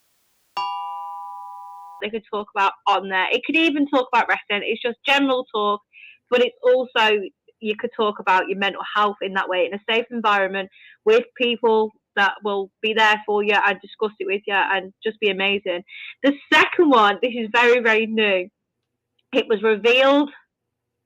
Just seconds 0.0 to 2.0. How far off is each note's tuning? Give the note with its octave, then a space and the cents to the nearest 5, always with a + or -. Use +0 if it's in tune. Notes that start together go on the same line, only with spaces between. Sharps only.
G#5 -40 B5 +0 D6 +5